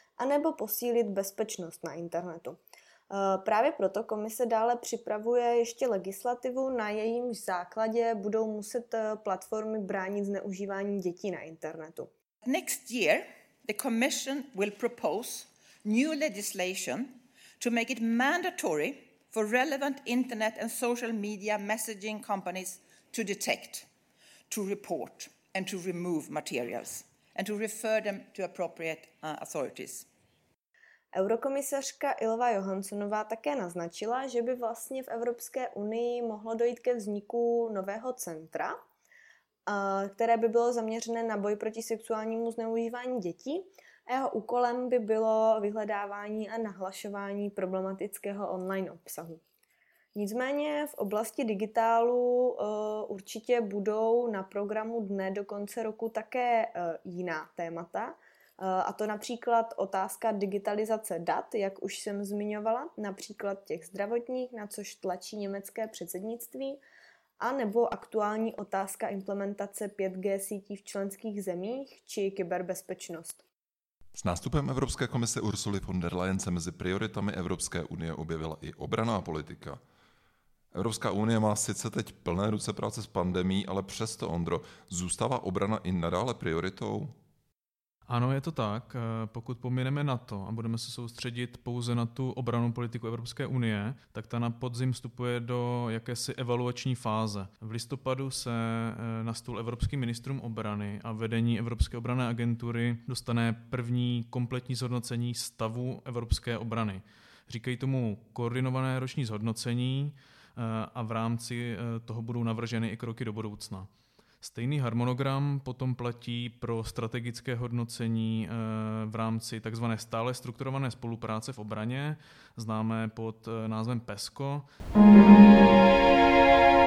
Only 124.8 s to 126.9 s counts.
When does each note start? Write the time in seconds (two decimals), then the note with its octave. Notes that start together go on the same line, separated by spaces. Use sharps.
124.95 G#3 C#4 F4 A#4 F5 G#5
125.15 G3
125.27 G#3
125.57 G3